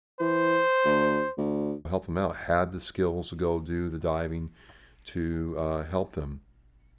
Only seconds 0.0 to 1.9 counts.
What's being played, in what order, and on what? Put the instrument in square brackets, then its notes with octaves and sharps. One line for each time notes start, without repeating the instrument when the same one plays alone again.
[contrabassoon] E3 [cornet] C5
[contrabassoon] D2
D2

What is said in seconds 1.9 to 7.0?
help them out. Had the skills to go do the diving to uh, help them